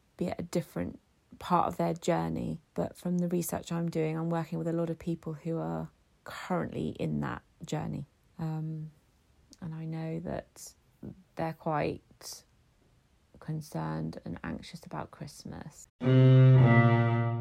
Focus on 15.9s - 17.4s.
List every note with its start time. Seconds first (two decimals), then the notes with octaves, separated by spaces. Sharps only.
16.02 C3
16.60 A#2